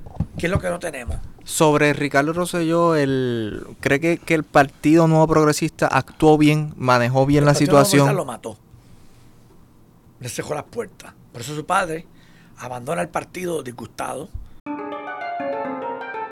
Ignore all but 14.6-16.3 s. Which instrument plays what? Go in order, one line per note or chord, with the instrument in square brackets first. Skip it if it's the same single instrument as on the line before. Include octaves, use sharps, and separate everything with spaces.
[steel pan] D4
G#4
D5
F#5
F5
C#4
A4
C4
A#4
G5
A4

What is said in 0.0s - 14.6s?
que es lo que no tenemos. Sobre Ricardo Rosselló, el, ¿cree que, el Partido Nuevo Progresista actuó bien, manejó bien la situación? Nuevo lo mató. Le cerró las puertas. Por eso su padre abandona el partido disgustado